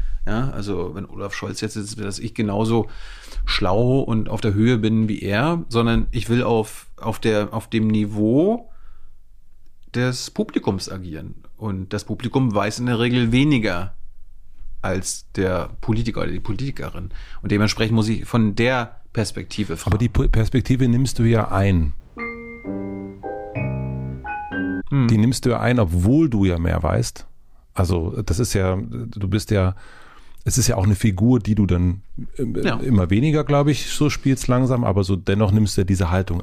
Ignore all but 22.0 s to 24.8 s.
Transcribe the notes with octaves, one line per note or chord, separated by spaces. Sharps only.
A#3 D6 C7
G#2 G3 D4 B4
D#4 G#4 B4 C5 G5
C2 D#5 C#7 D#7
G#5 F#6 D#7
F#2 G3 C#4 B4 G6 F7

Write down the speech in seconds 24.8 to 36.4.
Hm. Die nimmst du ja ein, obwohl du ja mehr weißt. Also das ist ja, du bist ja, es ist ja auch eine Figur, die du dann äh, ja. immer weniger, glaube ich, so spielst langsam, aber so dennoch nimmst du ja diese Haltung